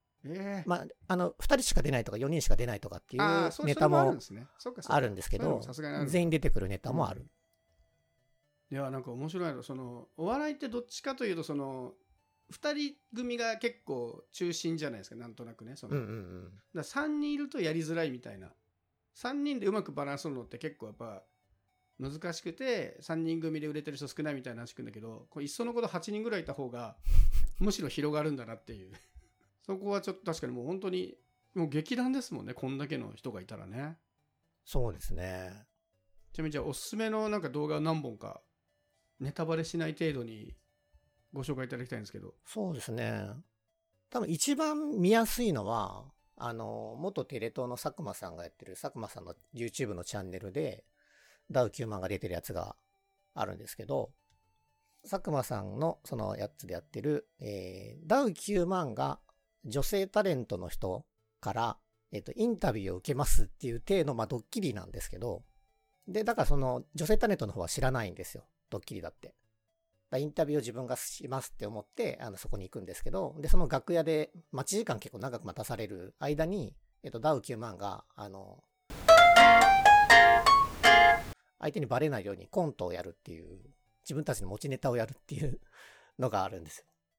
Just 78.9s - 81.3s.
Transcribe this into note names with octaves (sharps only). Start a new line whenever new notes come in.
E5
F5
A#3 C#4 F4 F5
G5
G#5
A#3 F4 G#4 A#5
C#6
A#3 F4 G#4